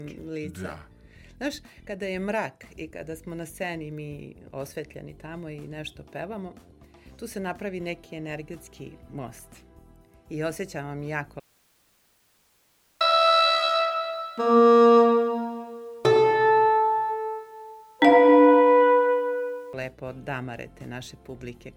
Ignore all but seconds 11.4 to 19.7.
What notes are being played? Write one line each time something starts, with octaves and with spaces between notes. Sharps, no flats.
E5
A#3
A4
D4 B4 F5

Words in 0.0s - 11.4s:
vidim lica. Da. Znaš, kada je mrak i kada smo na sceni mi osvetljeni tamo i nešto pevamo, tu se napravi neki energetski most. I osjećam vam jako